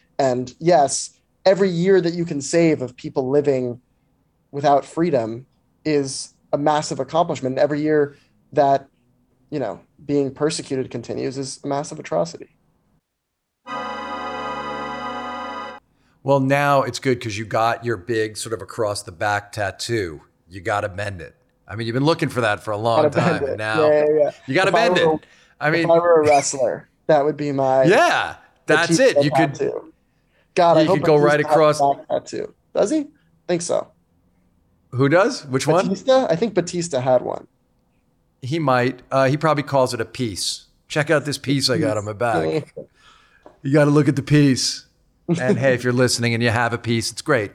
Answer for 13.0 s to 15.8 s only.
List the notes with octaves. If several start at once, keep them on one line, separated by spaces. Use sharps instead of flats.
D2 B3 C#4 C5 B5 D#6